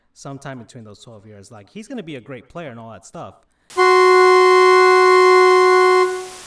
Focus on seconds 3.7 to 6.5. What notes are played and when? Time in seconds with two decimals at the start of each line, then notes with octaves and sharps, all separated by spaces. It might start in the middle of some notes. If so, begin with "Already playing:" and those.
3.78 F#4 C6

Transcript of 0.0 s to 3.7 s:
sometime between those 12 years. Like he's going to be a great player and all that stuff,